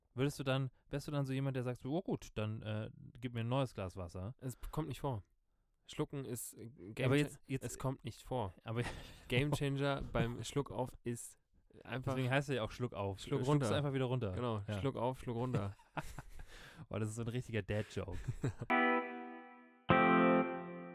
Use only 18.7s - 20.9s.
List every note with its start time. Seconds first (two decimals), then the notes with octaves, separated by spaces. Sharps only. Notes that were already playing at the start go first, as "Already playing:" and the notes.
Already playing: B3 E4 G4 B4
19.90 F3 A3 C4 G4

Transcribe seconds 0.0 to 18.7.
Würdest du dann, wärst du dann so jemand, der sagt, oh gut, dann äh, gib mir ein neues Glas Wasser. Es kommt nicht vor. Schlucken ist äh, Game aber jetzt, jetzt es kommt nicht vor. aber Gamechanger beim Schluck auf ist einfach deswegen heißt er ja auch Schluck auf. Schluck runter. einfach wieder runter. genau, Ja. Schluck auf, Schluck runter. Oh, das ist so ein richtiger Dad-Joke.